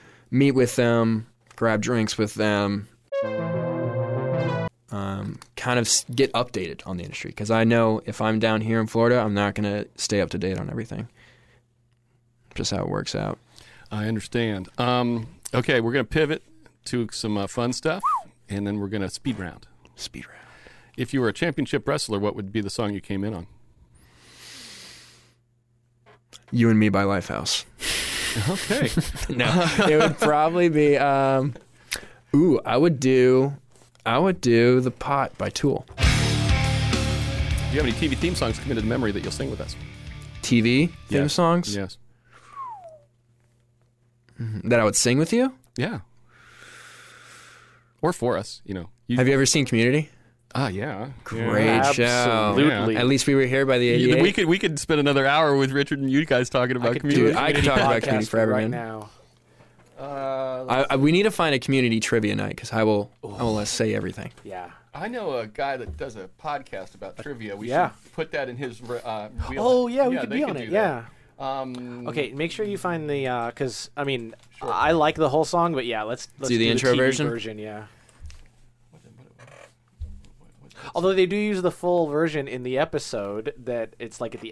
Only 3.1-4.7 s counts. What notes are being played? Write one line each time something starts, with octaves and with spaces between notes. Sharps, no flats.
C#5
A2 C5
E3
B2
B2
A#2
A#2
C3
E3
C5
A2 B4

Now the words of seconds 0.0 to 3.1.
meet with them, grab drinks with them,